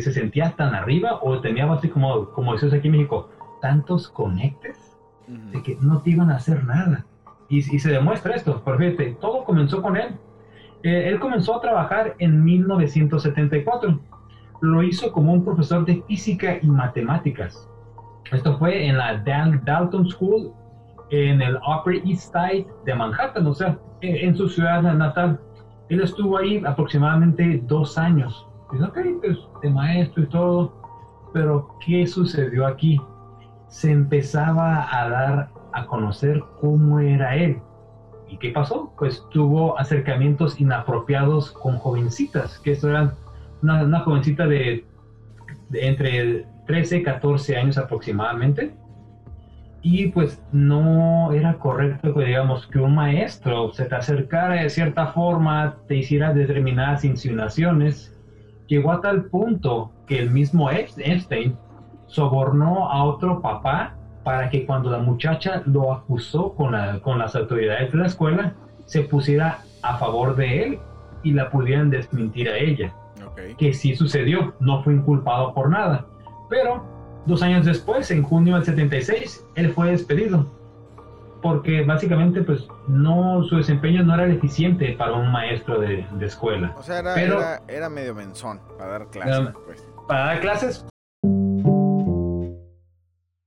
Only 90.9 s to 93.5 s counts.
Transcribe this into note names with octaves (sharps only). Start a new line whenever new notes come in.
G2
D3 G3
F2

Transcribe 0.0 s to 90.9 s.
se sentía tan arriba o tenía así como, como decimos aquí en México, tantos conectes de que no te iban a hacer nada. Y, se demuestra esto, porque fíjate, todo comenzó con él. Eh, él comenzó a trabajar en 1974. Lo hizo como un profesor de física y matemáticas. Esto fue en la Dalton School en el Upper East Side de Manhattan, o sea, en su ciudad natal. Él estuvo ahí aproximadamente dos años. Dice, ok, pues de maestro y todo. Pero, ¿qué sucedió aquí? Se empezaba a dar a conocer cómo era él. ¿Y qué pasó? Pues tuvo acercamientos inapropiados con jovencitas, que esto eran una, jovencita de, entre 13 y 14 años aproximadamente y pues no era correcto que digamos que un maestro se te acercara de cierta forma, te hiciera determinadas insinuaciones, llegó a tal punto que el mismo Epstein sobornó a otro papá para que cuando la muchacha lo acusó con, con las autoridades de la escuela, se pusiera a favor de él y la pudieran desmentir a ella. Que sí sucedió, no fue inculpado por nada. Pero Dos años después, en junio del 76, él fue despedido porque básicamente pues no su desempeño no era eficiente para un maestro de, escuela. O sea, era, era, medio menzón para dar clases. Pues. Para dar clases,